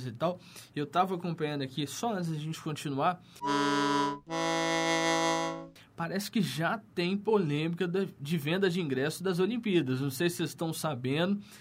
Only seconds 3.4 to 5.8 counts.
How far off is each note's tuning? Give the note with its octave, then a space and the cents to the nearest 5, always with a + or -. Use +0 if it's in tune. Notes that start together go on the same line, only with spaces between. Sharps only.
D3 -30 G#3 +0 B5 +0
E3 +0 C#4 -25